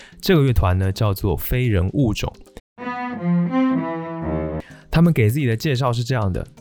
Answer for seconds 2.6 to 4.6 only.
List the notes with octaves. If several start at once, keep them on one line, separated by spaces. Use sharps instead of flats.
B3
F3
C4
E3
D#2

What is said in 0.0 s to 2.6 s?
这个乐团呢叫做非人物种，